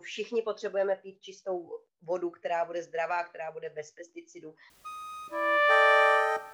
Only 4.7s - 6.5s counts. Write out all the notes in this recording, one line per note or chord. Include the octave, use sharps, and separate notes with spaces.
D#6
E4 D5
A4 D#5 G5